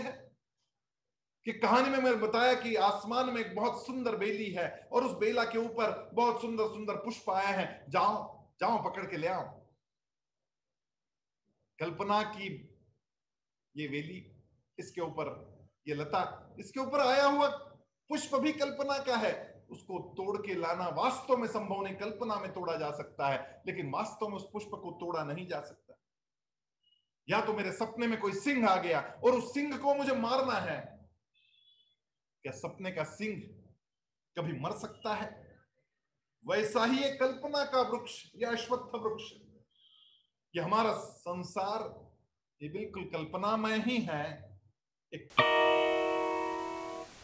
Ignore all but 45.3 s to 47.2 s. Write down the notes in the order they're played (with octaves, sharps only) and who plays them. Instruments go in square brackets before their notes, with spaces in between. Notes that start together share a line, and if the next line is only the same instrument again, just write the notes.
[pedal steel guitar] E4 F#4 A#4 D#5 D6